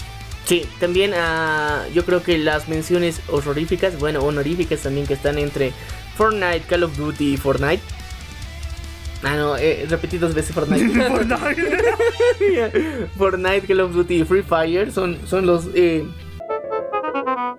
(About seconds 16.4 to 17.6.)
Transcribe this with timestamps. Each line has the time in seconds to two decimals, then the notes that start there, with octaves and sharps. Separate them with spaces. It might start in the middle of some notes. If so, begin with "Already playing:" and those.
Already playing: E5 F5
16.50 A4 D5
16.64 C#5
16.71 A4 C5
16.79 C#5
16.93 G#4 C5
17.03 D#4
17.08 B4
17.14 C#4
17.22 C4 B4
17.36 B3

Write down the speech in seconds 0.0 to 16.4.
Sí, también ah, yo creo que las menciones horroríficas, bueno, honoríficas también que están entre Fortnite, Call of Duty y Fortnite. Ah, no, eh, repetí dos veces Fortnite. Fortnite, Call of Duty y Free Fire son, son los, eh,